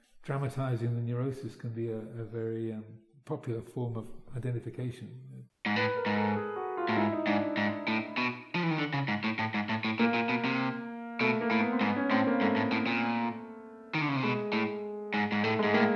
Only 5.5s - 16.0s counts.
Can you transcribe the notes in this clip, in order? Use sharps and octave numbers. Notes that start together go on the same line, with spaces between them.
G#2
A2 B4
A#4
G#2
A4
G#4
F#4
F4
A2
G#2 E4
D#4
G#2 D4
G#2
A2
B2
F3
E3
D#3
D3
C#3
G#2
A2
A2
G#2
A2
A2
A#2 A#3
A#2
B2
C3
B2 A3
A#3
A2
B3
C4
G#2 B3
C#4
A2 C4
A#3
G#2 A3
A2
A2
A#2
D#3
D3
C#3
C3
B2 G#3
A2
G#2
G#2
A2 A3
G#2 G#3
A2 A#3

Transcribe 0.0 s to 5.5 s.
dramatizing the neurosis can be a, a very um, popular form of identification.